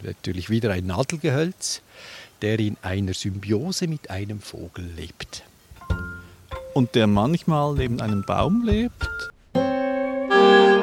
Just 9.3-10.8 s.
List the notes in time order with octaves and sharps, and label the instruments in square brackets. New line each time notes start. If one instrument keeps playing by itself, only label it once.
[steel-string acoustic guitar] C4 [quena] C#5
[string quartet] G3 G#3 A#3 [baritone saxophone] G4 [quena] G#6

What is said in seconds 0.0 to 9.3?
Natürlich wieder ein Nadelgehölz, der in einer Symbiose mit einem Vogel lebt. Und der manchmal neben einem Baum lebt,